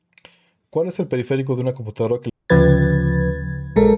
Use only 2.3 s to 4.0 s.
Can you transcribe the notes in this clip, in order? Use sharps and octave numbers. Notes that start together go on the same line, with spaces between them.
D2 C#3 F3 B4 G#6 A6
A#1 G#3 A4 A#4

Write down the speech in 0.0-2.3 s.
¿Cuál es el periférico de una computadora que